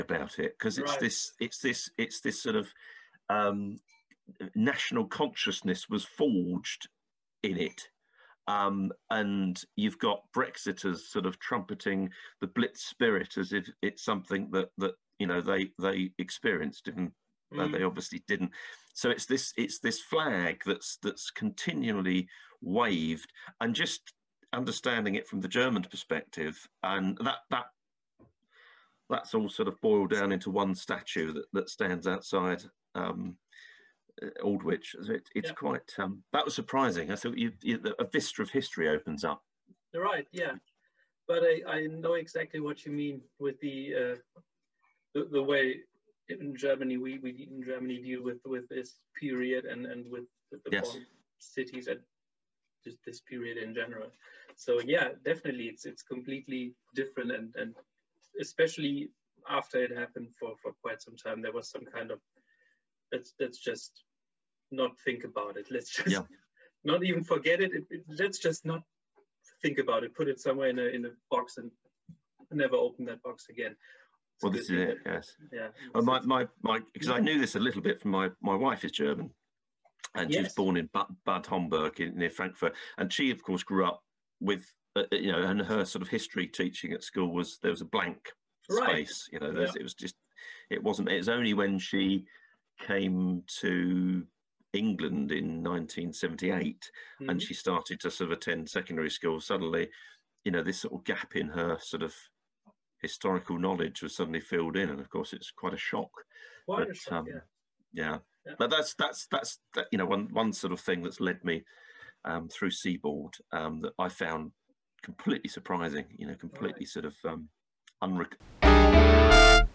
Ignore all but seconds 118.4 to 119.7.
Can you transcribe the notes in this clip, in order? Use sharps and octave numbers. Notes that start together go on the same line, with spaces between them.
B1 G3 D4 G#4 D#5 G5
D2 E4 A4
D#1 F5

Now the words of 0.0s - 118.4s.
about it because it's Right. this it's this it's this sort of um, national consciousness was forged in it. Um, and you've got Brexiters sort of trumpeting the Blitz spirit as if it's something that that you know they they experienced, even Mm. they obviously didn't. So it's this it's this flag that's that's continually waved, and just understanding it from the German perspective, and that that that's all sort of boiled down into one statue that that stands outside um, Aldwych. It, it's Yeah. quite um, that was surprising. I thought you, you, a vista of history opens up. You're right, yeah. But I, I know exactly what you mean with the uh, the, the way in Germany we, we in Germany deal with with this period and and with, with the Yes. cities at just this period in general. So yeah, definitely it's it's completely different and and especially after it happened for for quite some time there was some kind of let's let's just not think about it. Let's just Yeah. not even forget it. It, it. Let's just not think about it. Put it somewhere in a in a box and never open that box again. It's Well, this is it. Yes. Yeah. Well, my, my, my, because I knew this a little bit from my, my wife is German, and she was born in Bad, Bad Homburg in, near Frankfurt, and she, of course, grew up with, uh, you know, and her sort of history teaching at school was there was a blank Right. space, you know, there's, it was just, it wasn't. It was only when she came to England in 1978 and Mhm. she started to sort of attend secondary school. Suddenly, you know, this sort of gap in her sort of historical knowledge was suddenly filled in, and of course, it's quite a shock Quite a shock, um, yeah. yeah. Yeah. but that's that's that's that, you know one one sort of thing that's led me um, through Sebald um, that I found completely surprising. You know, completely sort of um, unrec-